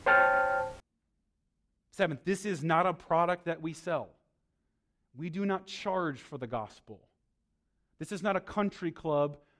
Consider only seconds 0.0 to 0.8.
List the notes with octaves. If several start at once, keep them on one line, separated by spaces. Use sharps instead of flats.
C5 C#5 G5 A5 F6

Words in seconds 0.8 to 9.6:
Seventh, this is not a product that we sell. We do not charge for the gospel. This is not a country club